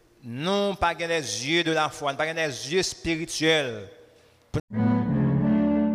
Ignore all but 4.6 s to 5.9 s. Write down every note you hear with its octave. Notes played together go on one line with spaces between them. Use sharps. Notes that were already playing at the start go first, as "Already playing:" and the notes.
A2 F#3 B3
D2 C#3 F3 G#3
F#3 A3 D4